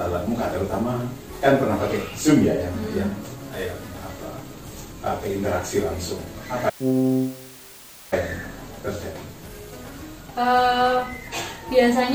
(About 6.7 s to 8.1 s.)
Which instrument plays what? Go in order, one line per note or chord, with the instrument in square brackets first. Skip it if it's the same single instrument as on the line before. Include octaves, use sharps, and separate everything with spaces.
[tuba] C3